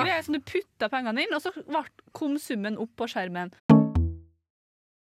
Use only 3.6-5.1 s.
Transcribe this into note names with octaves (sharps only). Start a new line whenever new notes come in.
D#3 A3 C#4
E2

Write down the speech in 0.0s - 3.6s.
greie som du putta pengene inn, og så kom summen opp på skjermen.